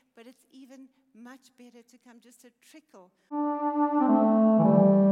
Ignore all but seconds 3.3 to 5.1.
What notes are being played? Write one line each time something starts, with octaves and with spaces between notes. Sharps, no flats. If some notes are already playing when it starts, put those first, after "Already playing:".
Already playing: D4
C4
A3
E3
G3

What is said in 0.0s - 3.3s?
but it's even much better to come, just a trickle